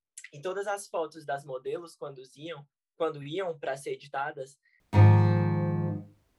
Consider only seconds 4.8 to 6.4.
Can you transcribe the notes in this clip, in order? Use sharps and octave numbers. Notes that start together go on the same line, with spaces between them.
G#2 D#3 F3